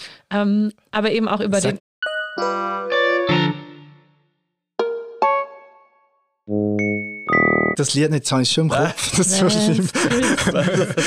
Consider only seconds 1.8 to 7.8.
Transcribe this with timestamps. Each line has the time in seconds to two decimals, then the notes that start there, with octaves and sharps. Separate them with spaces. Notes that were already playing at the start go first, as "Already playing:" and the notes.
2.02 D#5 F#6
2.38 G3 F4 B4
2.92 C#5 D5
3.29 D3 F3 A4 A#5
4.79 A#4
5.22 C#5 A5
6.49 G#2
6.79 C#7
7.29 D#1 D#6 B6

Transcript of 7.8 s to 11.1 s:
das Lied nicht, ich schon im Kopf. Das ist so schlimm.